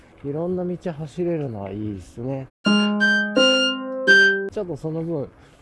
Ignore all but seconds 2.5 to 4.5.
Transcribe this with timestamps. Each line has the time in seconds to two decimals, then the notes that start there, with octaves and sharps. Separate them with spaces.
2.65 G#3 F6
3.01 G6
3.37 C4 F6
4.07 G3 G6